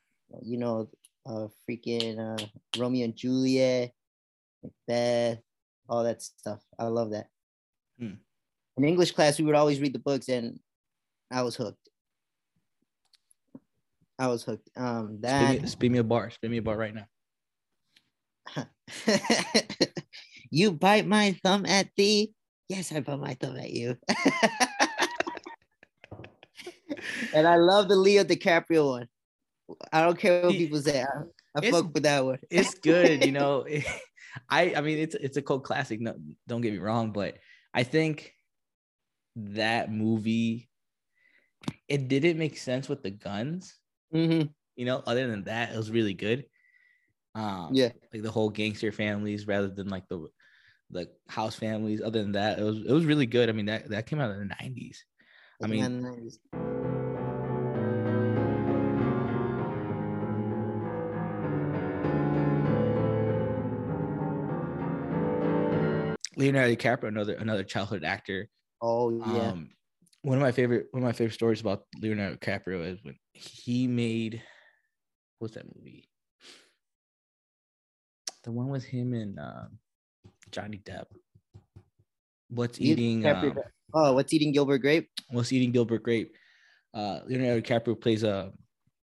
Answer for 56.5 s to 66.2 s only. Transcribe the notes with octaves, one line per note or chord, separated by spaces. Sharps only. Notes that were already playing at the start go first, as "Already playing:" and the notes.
C2 C3 E3 A3
C2 C3 E3 A3
C2 B2 F#3 A3 D4
C2 B2 F#3 A3 D4
A2 F#3 B3 D#4
A2 F#3 B3 D#4
C#2 C#3 F3 G#3 C#4
C#2 C#3 F3 G#3 C#4
C2 A#2 F#3 A#3
C2 A#2 F#3 A#3
G#2 D#3 G#3
G#2 D#3 G#3
B1 A2 F3 G#3
B1 A2 F3 G#3
A1 G#2 E3
A1 G#2 E3
G1 F#2 D3
G1 F#2 D3
D2 D3 F3 G#3 C#4
D2 D3 F3 G#3 C#4
B1 A2 E3 A3 C4
B1 A2 E3 A3 C4
E2 B2 G#3 C4
E2 B2 G#3 C4
G1 G2 D#3 G#3 C#4
G1 G2 D#3 G#3 C#4
F#1 E2 C#3 F3 A#3
F#1 E2 C#3 F3 A#3
A1 G2 E3 A3 D4
A1 G2 E3 A3 D4
F#2 D#3 F#3 A3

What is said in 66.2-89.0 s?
Leonardo DiCaprio, another another childhood actor. oh yeah. Um, one of my favorite one of my favorite stories about Leonardo DiCaprio is when he made what's that movie? The one with him and um, Johnny Depp. What's eating? Um, oh, what's eating Gilbert Grape? what's eating Gilbert Grape? Uh, Leonardo DiCaprio plays a